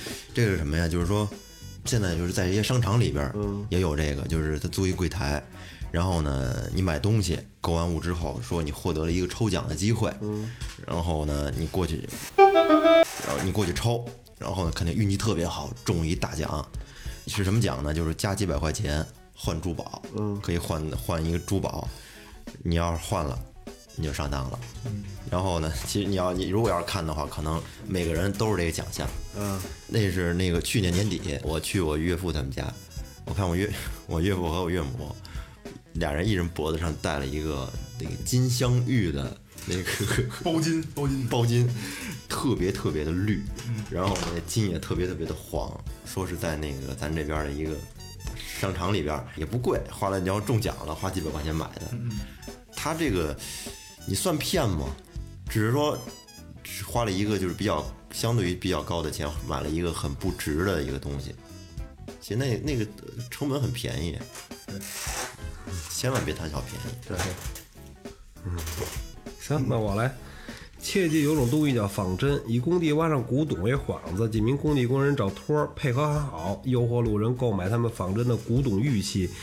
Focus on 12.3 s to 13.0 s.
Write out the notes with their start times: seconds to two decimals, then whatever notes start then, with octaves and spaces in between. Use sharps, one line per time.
12.39 G4
12.55 E4
12.69 D#4
12.84 E4